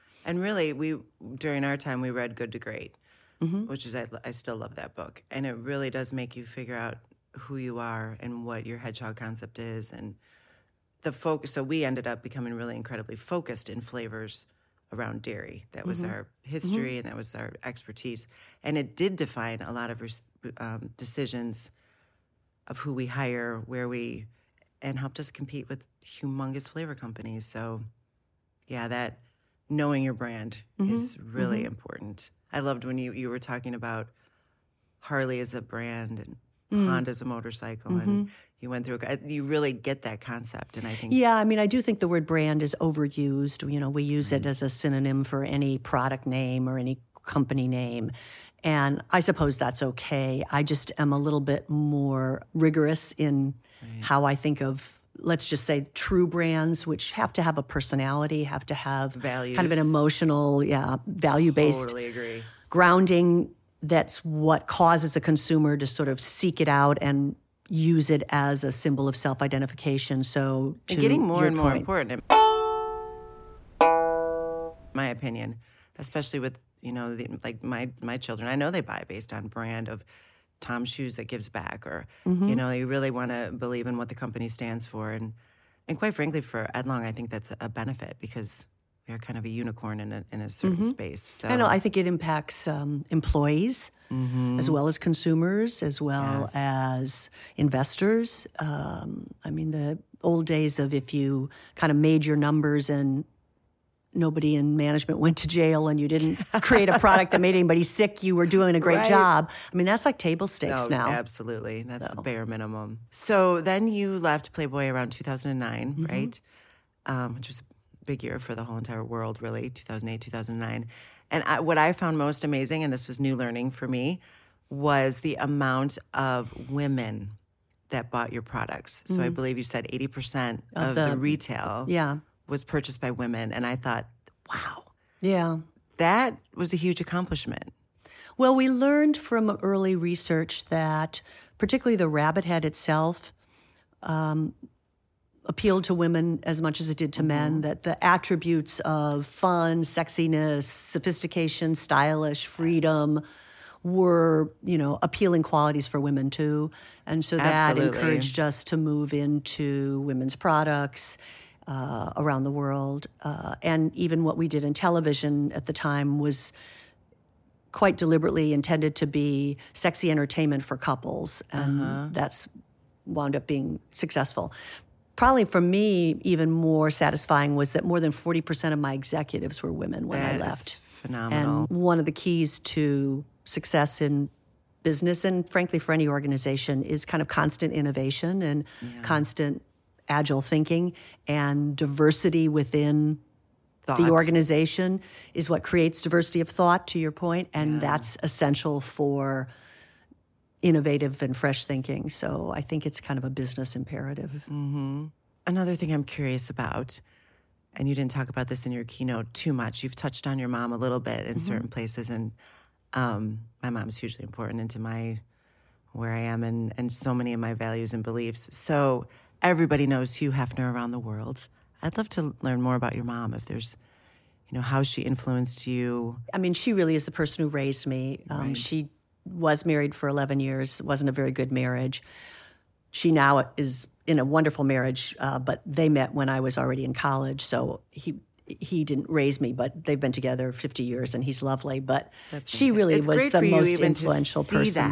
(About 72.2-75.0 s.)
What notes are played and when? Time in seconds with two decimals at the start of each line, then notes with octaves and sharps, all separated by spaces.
72.30 F#4 A4
73.81 E3